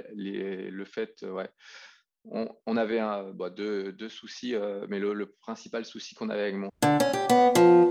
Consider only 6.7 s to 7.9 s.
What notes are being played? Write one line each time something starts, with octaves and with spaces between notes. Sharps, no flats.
D3
C#4
G4
B3
F3